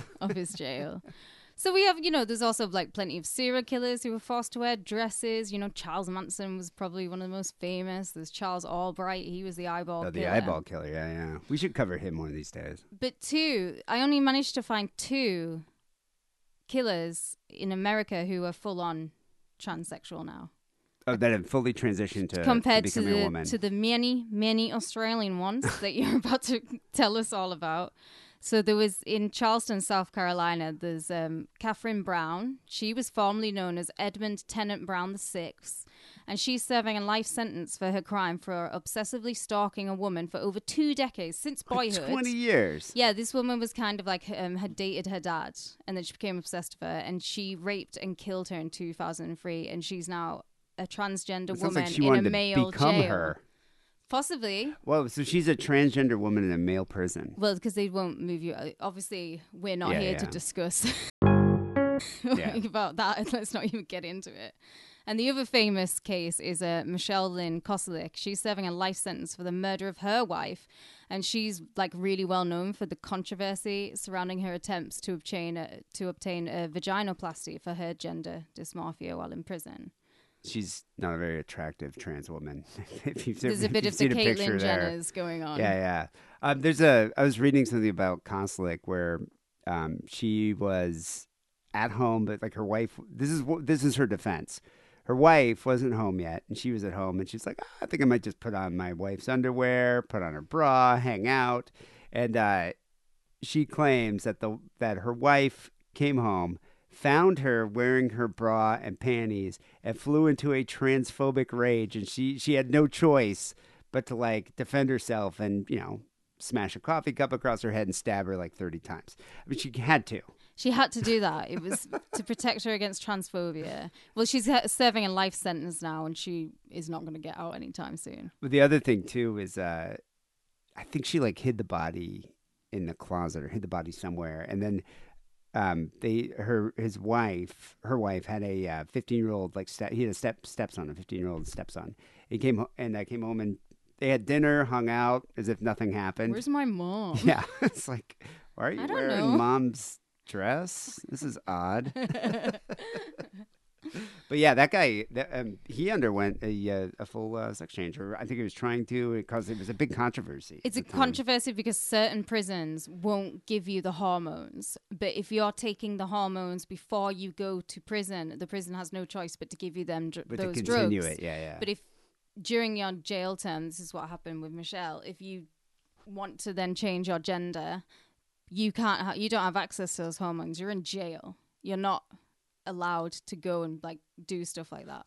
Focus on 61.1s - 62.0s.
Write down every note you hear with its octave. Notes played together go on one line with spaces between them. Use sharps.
G1 G#5
C#4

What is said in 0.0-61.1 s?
of his jail. So we have, you know, there's also like plenty of serial killers who were forced to wear dresses. You know, Charles Manson was probably one of the most famous. There's Charles Albright. He was the eyeball Oh, the killer. eyeball killer. Yeah, yeah. We should cover him one of these days. But two, I only managed to find two killers in America who are full on transsexual now. Oh, that have fully transitioned to, compared to to, the to the many many Australian ones that you're about to tell us all about. So there was in Charleston, South Carolina. There's um, Catherine Brown. She was formerly known as Edmund Tennant Brown the Sixth, and she's serving a life sentence for her crime for obsessively stalking a woman for over two decades since boyhood. Twenty years. Yeah, this woman was kind of like um, had dated her dad, and then she became obsessed with her, and she raped and killed her in 2003, and she's now a transgender woman like in a male become jail. her. Possibly. Well, so she's a transgender woman in a male prison. Well, because they won't move you. uh, Obviously, we're not Yeah, here to discuss